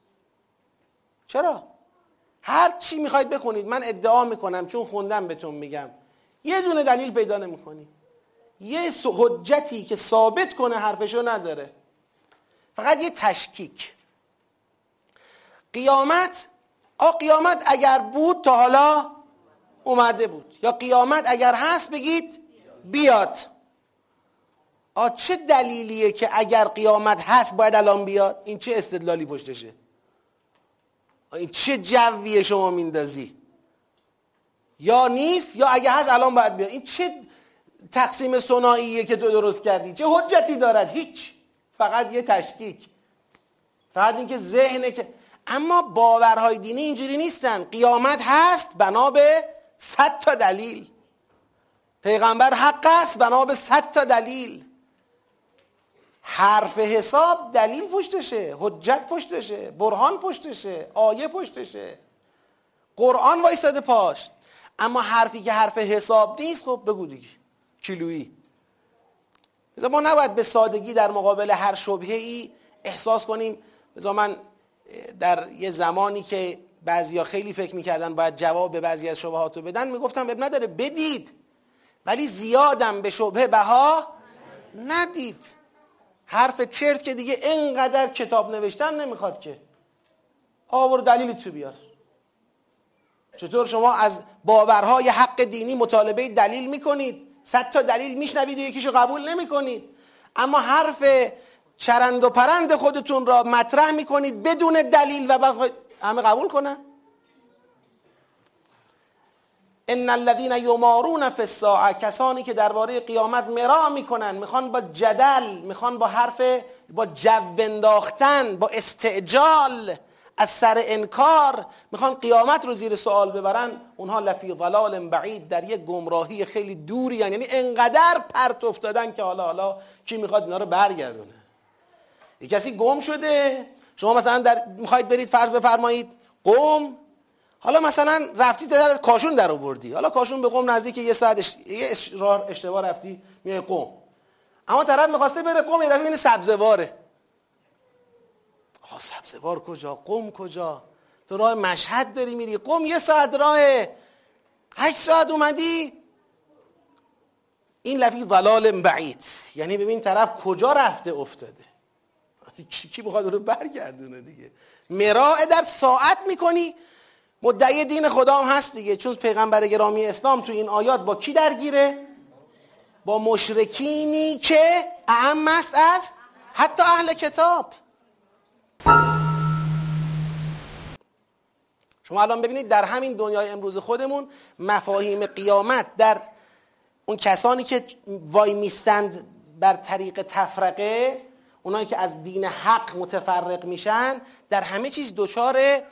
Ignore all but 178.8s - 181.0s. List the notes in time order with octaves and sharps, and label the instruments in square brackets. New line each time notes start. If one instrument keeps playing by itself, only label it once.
[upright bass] D#3 [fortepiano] A#5 E6 F6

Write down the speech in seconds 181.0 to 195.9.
شما الان ببینید در همین دنیای امروز خودمون مفاهیم قیامت در اون کسانی که وای میستند بر طریق تفرقه اونایی که از دین حق متفرق میشن در همه چیز دچار